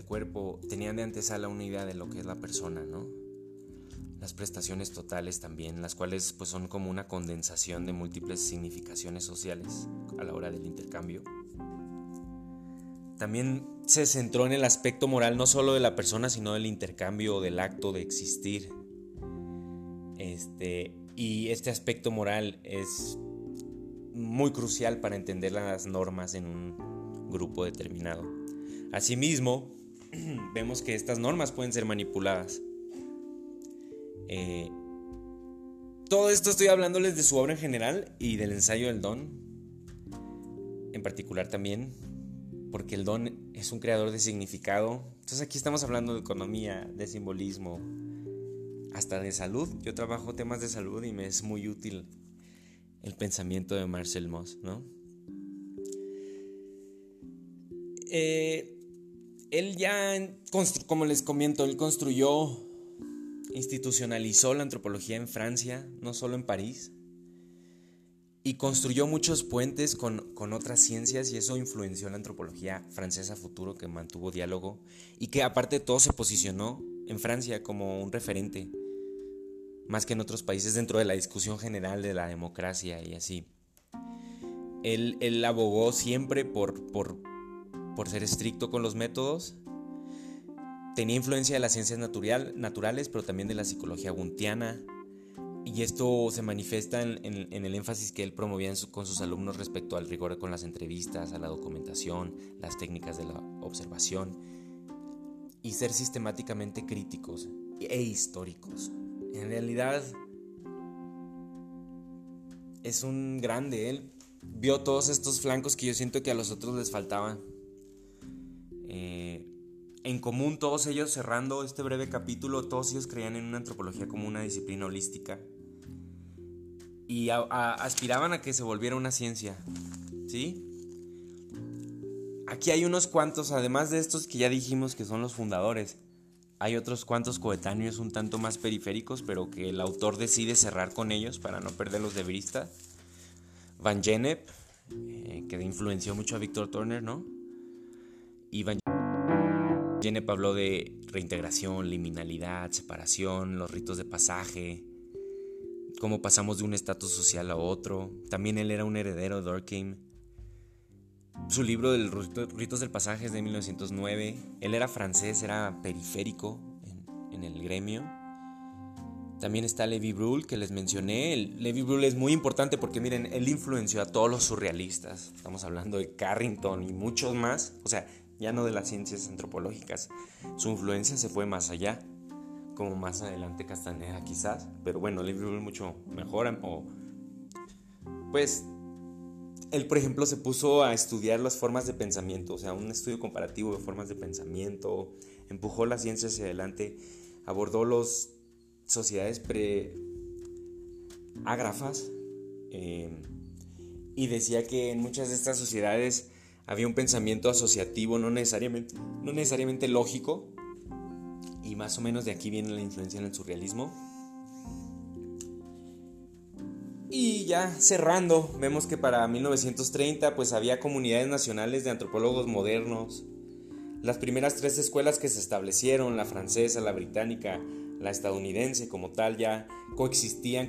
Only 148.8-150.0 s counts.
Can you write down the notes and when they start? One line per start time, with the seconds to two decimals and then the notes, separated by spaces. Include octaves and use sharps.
148.87 G1 C#4
149.00 B3
149.14 C#4
149.28 G2 E3 D#4
149.69 G1 E4